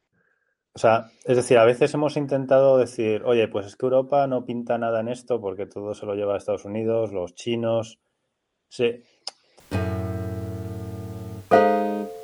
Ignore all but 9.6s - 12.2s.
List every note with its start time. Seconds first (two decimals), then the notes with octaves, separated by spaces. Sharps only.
9.71 F#2 A2 G#5
11.51 G#3 D#4 G#4 A4 C5 F5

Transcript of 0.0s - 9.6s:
o sea, es decir, a veces hemos intentado decir, oye, pues es que Europa no pinta nada en esto porque todo se lo lleva a Estados Unidos, los chinos. Se,